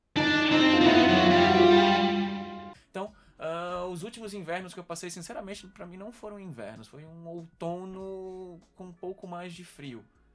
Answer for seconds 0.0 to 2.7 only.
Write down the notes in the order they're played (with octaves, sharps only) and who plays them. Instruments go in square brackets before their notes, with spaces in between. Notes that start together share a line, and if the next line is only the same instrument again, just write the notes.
[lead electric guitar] D4 [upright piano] D#4
[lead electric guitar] C4 [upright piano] D#4
[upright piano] F4
[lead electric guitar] A#3
[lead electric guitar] B3 [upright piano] E4
[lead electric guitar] F#3
[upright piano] F4
[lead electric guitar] G3
[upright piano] F#4
F4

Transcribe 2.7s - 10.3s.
Então, uh, os últimos invernos que eu passei, sinceramente, para mim não foram invernos, foi um outono com um pouco mais de frio,